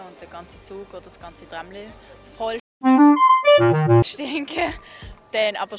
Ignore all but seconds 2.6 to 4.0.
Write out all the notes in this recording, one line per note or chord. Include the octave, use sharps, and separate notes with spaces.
C4
D4
C6
C6
D5
A#2
D#3
A#2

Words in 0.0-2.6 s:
und der ganze Zug oder das ganze Tramli voll